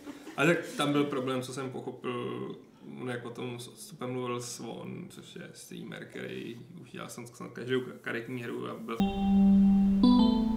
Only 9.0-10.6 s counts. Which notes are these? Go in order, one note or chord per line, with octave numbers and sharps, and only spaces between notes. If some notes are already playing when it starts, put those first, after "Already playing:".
Already playing: G3
B3
A3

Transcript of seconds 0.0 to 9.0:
Ale tak tam byl problém, co jsem pochopil, no, jak o tom s odstupem mluvil Swan, což je streamer, který už dělal jsem snad každou karetní hru a byl v